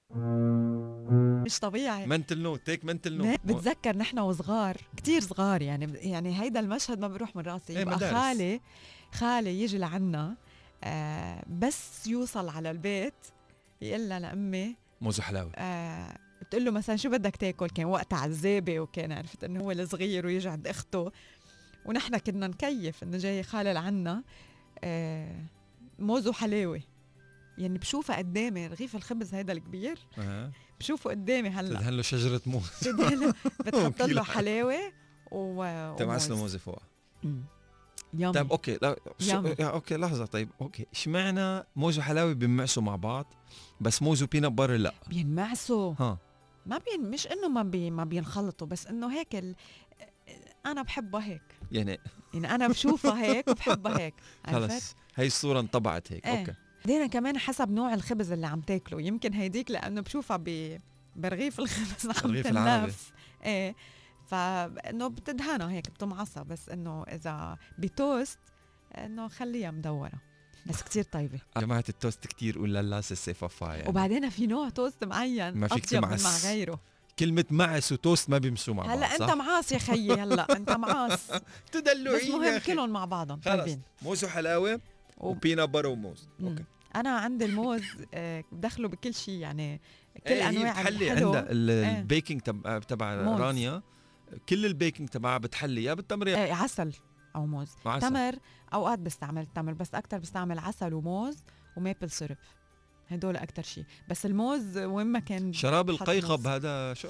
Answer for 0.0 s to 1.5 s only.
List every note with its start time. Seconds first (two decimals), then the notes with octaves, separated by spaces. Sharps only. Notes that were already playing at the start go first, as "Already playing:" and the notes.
0.12 A#2
1.07 B2